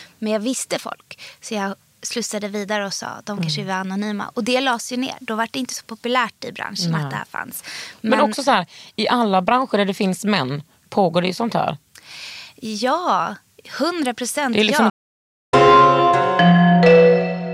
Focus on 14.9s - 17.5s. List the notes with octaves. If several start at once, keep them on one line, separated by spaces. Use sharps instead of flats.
C#3 C4 F4
F#3
F3
B4 E5